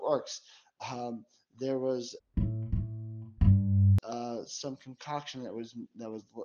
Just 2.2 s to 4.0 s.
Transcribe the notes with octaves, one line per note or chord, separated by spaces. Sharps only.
A2
A2
G2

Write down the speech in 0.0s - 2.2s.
works. Um, there was